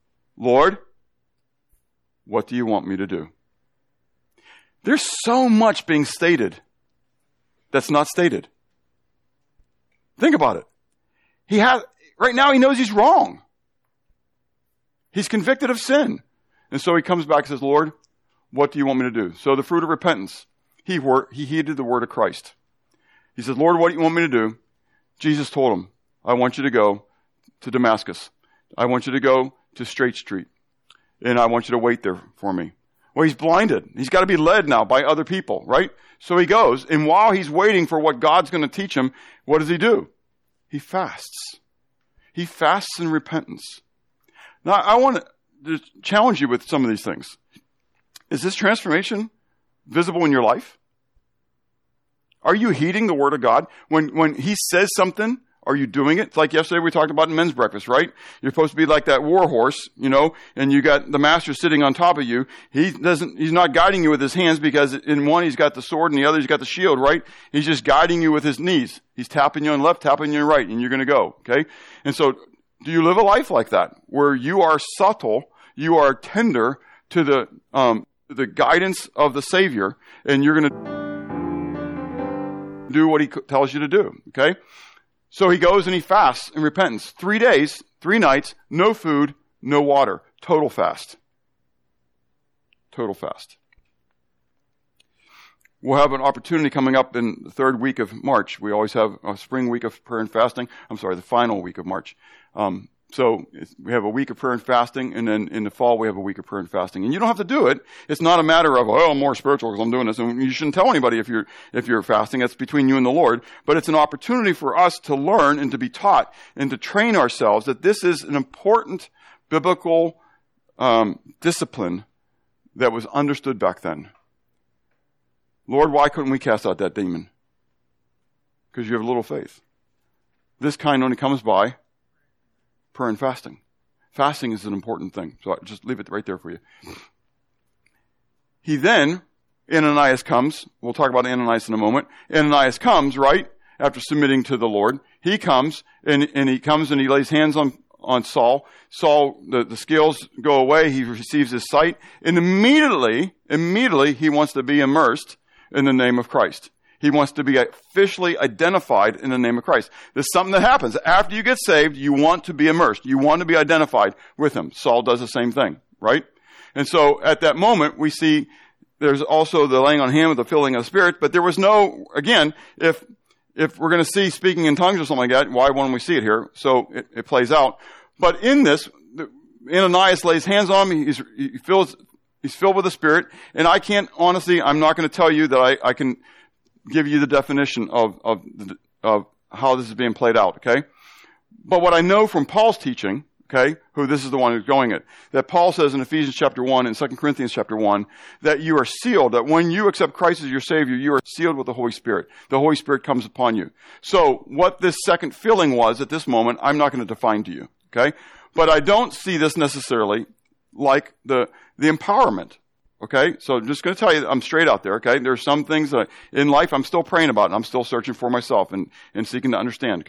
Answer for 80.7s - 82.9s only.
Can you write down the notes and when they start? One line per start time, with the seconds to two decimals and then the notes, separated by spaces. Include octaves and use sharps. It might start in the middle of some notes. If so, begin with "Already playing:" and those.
Already playing: A2 E3 G3
80.85 D4
81.29 E2 D3 F3
81.74 D4
81.96 C4
82.10 B3
82.18 G2 D3 G3 C4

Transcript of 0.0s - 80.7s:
Lord, what do you want me to do? There's so much being stated that's not stated. Think about it. He has, right now he knows he's wrong. He's convicted of sin. And so he comes back and says, Lord, what do you want me to do? So the fruit of repentance. He, wor- he heeded the word of Christ. He said, Lord, what do you want me to do? Jesus told him, I want you to go to Damascus. I want you to go to Straight Street. And I want you to wait there for me. Well, he's blinded. He's got to be led now by other people, right? So he goes, and while he's waiting for what God's going to teach him, what does he do? He fasts. He fasts in repentance. Now, I want to challenge you with some of these things. Is this transformation visible in your life? Are you heeding the word of God? When, when he says something, are you doing it? It's like yesterday we talked about in men's breakfast, right? You're supposed to be like that war horse, you know, and you got the master sitting on top of you. He doesn't, he's not guiding you with his hands because in one he's got the sword and the other he's got the shield, right? He's just guiding you with his knees. He's tapping you on left, tapping you on right, and you're gonna go, okay? And so, do you live a life like that? Where you are subtle, you are tender to the, um, the guidance of the Savior, and you're going to